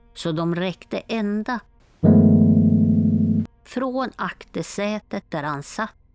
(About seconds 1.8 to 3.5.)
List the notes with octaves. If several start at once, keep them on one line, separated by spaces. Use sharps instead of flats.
G2 D#3 F3 G#3 A3 B3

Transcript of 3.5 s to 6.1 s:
från aktersätet där han satt